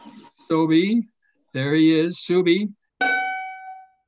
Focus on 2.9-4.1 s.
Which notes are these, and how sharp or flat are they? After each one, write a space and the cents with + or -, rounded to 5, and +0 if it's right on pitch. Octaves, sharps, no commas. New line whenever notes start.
F#5 +40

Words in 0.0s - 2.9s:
Souby. There he is, Souby,